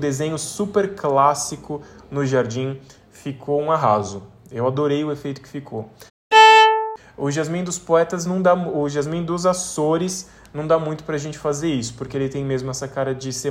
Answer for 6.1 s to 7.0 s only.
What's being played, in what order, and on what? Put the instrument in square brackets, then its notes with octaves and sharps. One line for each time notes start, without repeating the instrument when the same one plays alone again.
[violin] A4